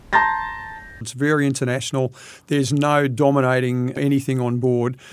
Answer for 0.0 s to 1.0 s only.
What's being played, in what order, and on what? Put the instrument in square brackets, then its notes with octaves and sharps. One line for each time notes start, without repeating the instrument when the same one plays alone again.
[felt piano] A5 A#5 C6 G6 A6 A#6